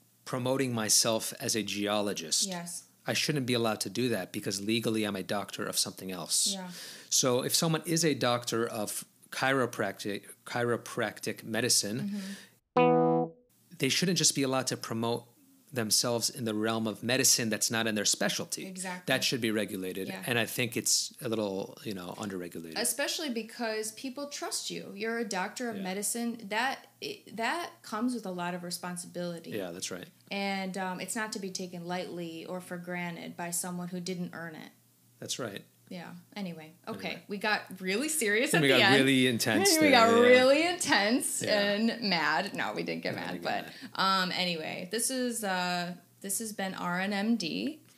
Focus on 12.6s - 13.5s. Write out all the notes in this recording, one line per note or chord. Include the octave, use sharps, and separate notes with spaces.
E3 B3